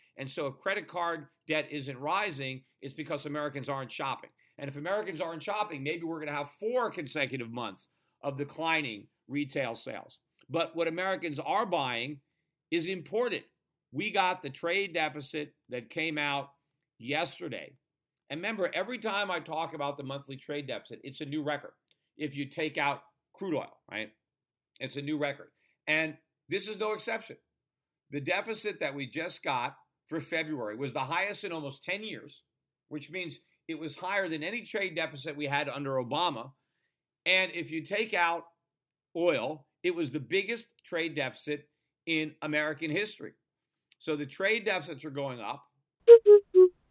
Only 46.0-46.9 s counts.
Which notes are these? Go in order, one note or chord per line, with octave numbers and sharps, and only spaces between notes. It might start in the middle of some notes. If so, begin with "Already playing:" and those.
A#4
G#4
F#4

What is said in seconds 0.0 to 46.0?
And so if credit card debt isn't rising, it's because Americans aren't shopping. And if Americans aren't shopping, maybe we're going to have four consecutive months of declining retail sales. But what Americans are buying is imported. We got the trade deficit that came out yesterday. And remember, every time I talk about the monthly trade deficit, it's a new record. If you take out crude oil, right? It's a new record. And this is no exception. The deficit that we just got for February was the highest in almost 10 years, which means it was higher than any trade deficit we had under Obama. And if you take out oil, it was the biggest trade deficit in American history. So the trade deficits are going up,